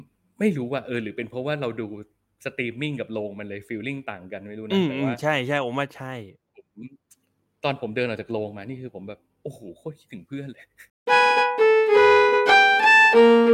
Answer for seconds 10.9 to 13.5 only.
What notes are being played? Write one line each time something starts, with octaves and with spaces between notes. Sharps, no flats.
B4 G#5
A4
G#4 B4
G5
A5
A#3 A#4